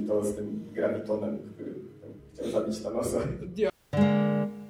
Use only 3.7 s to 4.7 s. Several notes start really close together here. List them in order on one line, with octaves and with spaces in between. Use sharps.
D3 G#3 A#3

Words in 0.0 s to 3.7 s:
to z tym Gravitonem, który chciał zabić Thanosa. Nie,